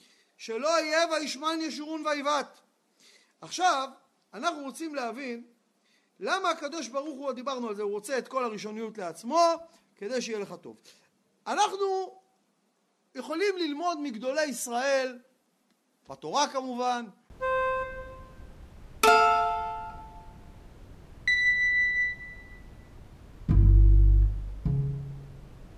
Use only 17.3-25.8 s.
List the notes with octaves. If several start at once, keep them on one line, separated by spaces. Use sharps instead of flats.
C5
A4 F5
B6
G1 E4
C#3